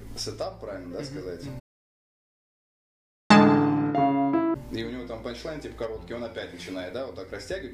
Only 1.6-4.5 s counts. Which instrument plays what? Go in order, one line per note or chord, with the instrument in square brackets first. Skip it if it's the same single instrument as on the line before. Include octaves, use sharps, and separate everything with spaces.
[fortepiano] A1 D3 [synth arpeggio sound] G#3 A5
[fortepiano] C#3 F5
E4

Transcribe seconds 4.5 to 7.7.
И у него там punchline типа короткий, он опять начинает, да, вот так растягивать.